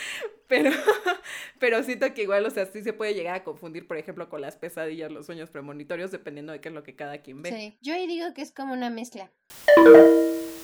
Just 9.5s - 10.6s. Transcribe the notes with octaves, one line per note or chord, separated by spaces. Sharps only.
D5
E4
A#4
D#5